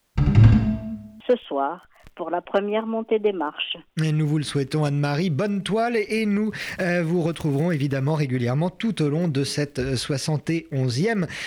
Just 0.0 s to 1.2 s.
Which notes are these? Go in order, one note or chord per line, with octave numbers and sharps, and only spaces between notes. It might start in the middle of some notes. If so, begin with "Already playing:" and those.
D3
G3
A2
B3
A3